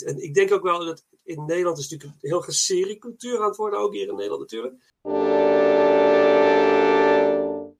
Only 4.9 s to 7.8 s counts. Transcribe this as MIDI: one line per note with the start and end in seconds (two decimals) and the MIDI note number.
5.07 7.67 42
5.07 7.67 58
5.07 7.67 62
5.07 7.67 67
5.07 7.67 69
5.07 7.67 74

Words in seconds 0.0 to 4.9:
En ik denk ook wel dat in Nederland is natuurlijk een heel seriecultuur aan het worden, ook hier in Nederland natuurlijk.